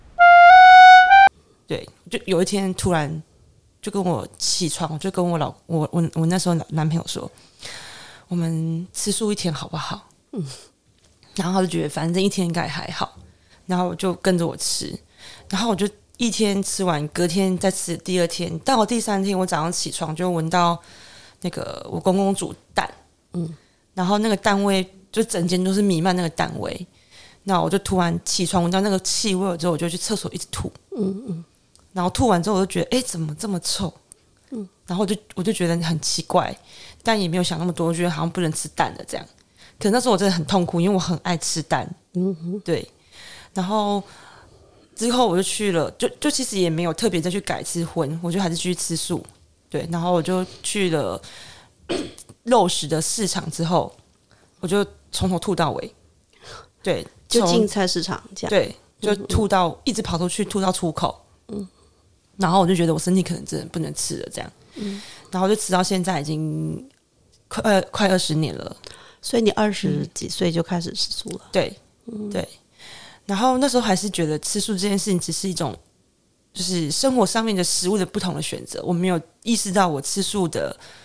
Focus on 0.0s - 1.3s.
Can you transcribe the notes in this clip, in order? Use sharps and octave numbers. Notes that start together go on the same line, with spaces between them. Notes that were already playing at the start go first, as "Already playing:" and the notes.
F5
F#5
G5